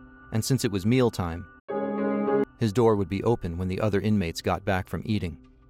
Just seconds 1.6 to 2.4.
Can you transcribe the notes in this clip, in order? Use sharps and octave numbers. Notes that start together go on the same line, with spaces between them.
G#3 C#4 G#4 C#5
G#3 C#4 G#4 C#5
G#3 C#4 G#4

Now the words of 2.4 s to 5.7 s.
his door would be open when the other inmates got back from eating.